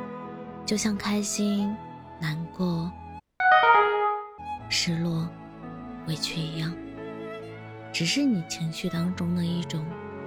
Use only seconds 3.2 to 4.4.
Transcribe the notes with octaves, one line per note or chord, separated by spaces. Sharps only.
F#5
D#5
A#4
G#4